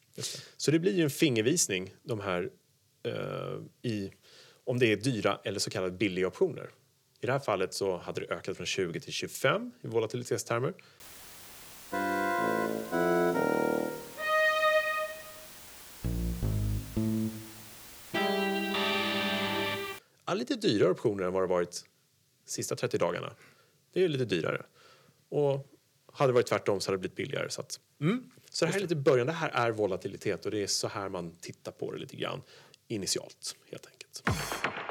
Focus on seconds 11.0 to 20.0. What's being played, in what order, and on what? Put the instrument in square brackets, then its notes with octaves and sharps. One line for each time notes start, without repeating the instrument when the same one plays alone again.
[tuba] G2 [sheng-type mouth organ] F4 B4 C5
[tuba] A1
[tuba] F2 [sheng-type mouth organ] E4 F#5
[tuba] D#1 [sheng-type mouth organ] A#4
[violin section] D#5
[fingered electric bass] A#1
G#1
A2
[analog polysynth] G3 G#3 E4 [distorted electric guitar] G4
[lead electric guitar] G#2 D4